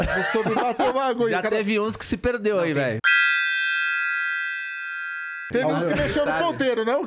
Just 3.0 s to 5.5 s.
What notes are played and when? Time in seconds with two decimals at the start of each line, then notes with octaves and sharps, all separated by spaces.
3.04 F6 G6 G#6 B6 D#7 E7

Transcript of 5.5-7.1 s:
Teve uns que mexeu no ponteiro, não?